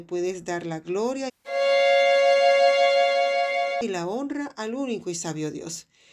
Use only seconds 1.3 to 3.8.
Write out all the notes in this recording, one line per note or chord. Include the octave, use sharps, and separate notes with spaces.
C#5 F5